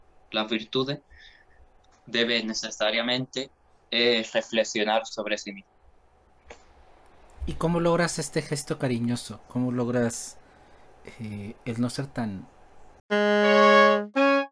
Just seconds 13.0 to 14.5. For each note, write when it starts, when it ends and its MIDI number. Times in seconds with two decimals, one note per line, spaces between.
13.12 14.04 56
13.43 13.94 73
14.16 14.39 61
14.16 14.40 73
14.16 14.40 80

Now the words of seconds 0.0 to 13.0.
las virtudes, debe necesariamente eh, reflexionar sobre sí mismo. ¿Y cómo logras este gesto cariñoso? ¿Cómo logras eh, el no ser tan,